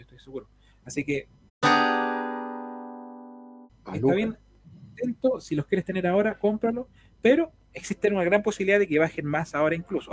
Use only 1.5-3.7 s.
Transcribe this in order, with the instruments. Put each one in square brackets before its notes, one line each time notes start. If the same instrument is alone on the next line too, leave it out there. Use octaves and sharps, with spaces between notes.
[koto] B3 D4 G4 G#4 F#5 A#5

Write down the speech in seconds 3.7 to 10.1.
está bien, atento, si los quieres tener ahora, cómpralo, pero existe una gran posibilidad de que bajen más ahora incluso.